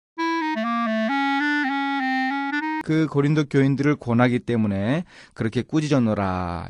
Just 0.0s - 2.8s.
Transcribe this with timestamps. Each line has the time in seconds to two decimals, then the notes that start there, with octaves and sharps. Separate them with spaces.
0.19 E4
0.42 D#4
0.56 A3
0.64 A#3
0.87 A3
1.09 C#4
1.40 D4
1.64 C4
1.70 C#4
2.01 C4
2.31 C#4
2.52 D4
2.61 D#4